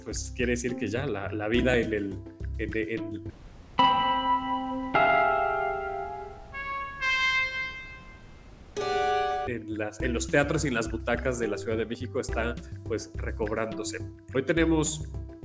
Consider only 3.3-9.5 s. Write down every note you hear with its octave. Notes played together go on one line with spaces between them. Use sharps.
C4 B5
G4 G#4 E5 F5
C#5
C5
G4 G#4 D5 F#5